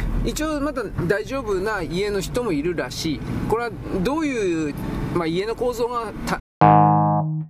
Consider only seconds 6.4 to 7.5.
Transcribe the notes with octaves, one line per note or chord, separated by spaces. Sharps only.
G#2 D#3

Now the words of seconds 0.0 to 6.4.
一応まだ大丈夫な家の人もいるらしい。これはどういう、まあ、家の構造が